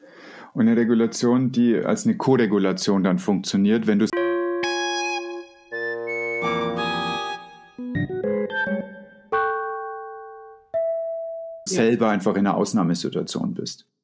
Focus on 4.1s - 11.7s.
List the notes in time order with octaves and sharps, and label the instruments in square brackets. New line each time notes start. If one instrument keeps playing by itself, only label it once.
[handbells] F4 C#5
[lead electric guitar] G#5
[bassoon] A#2 [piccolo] A6
[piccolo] C#7
[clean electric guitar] F2 E3 A#3 [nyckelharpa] D6
[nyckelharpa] G4 G#5 [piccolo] D#6
[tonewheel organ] B3
G#2 C#3 E3 F#3 D4 A#6
F#4
G#3 G#4 B4 C5
A5 G6
G3 G#3 C#5
[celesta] A4 G5 C#6 F#6 G6
E5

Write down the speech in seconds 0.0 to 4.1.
Und eine Regulation, die als eine Koregulation dann funktioniert, wenn du ja.